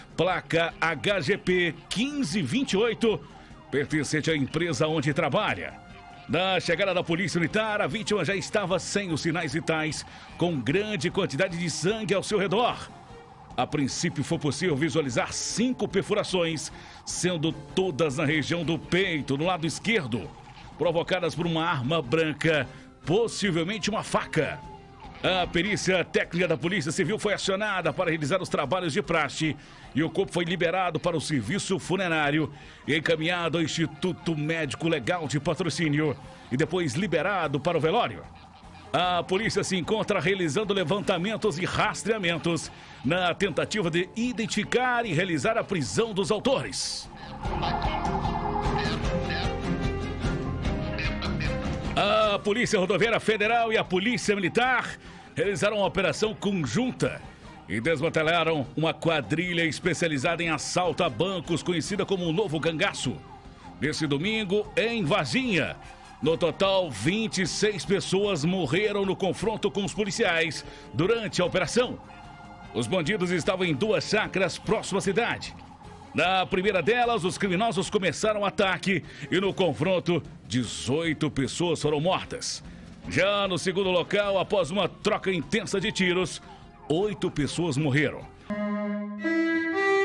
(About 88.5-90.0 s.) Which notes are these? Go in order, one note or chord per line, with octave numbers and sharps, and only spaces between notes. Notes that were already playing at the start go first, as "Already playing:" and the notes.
Already playing: G#3
E4
G4